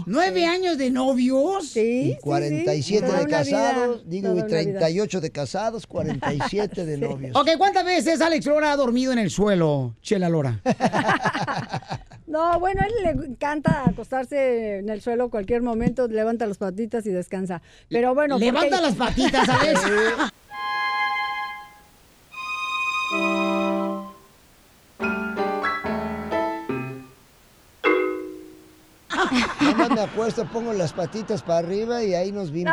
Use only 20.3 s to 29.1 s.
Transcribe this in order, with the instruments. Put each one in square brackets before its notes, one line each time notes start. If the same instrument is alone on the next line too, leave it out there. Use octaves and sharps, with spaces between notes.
[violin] G#5 C6
[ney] C6 [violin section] D#6
[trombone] G3 [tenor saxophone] E4
[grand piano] D2 G3 A3 F6 D#7
G3 G#3 D4 G4
C#6 E6 G#6 B6
E1 A3
E4 A4 E5
C3
[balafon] D#4 F#4 G#4 A#4 B4